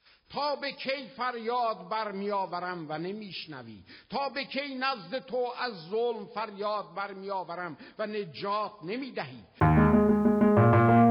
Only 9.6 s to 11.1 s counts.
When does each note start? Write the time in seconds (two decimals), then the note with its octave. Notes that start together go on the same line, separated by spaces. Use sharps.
9.61 D#2
9.77 G#3
9.93 G#3
10.09 G#3
10.25 G#3
10.41 G#3
10.57 A#2
10.73 A#2
10.89 A#3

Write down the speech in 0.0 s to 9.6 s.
تا به کی فریاد برمیآورم و نمیشنوی؟ تا به کی نزد تو از ظلم فریاد برمیآورم و نجات نمی‌دهی؟